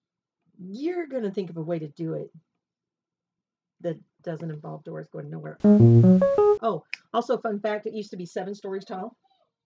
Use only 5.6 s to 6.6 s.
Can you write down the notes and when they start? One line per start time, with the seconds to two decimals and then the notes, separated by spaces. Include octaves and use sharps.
5.64 G#3
5.80 A#2
6.03 F#3
6.22 C#5
6.38 G#4